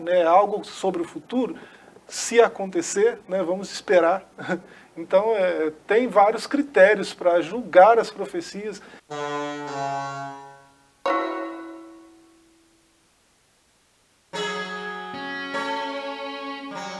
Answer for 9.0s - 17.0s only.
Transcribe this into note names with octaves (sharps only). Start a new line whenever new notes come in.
D3
C#3
E4 F#4 C#5
F#3 G#4 E5
C#4
A3 C#5
F#3 G3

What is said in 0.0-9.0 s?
Né? Algo sobre o futuro, se acontecer, né, vamos esperar. Então, é, tem vários critérios para julgar as profecias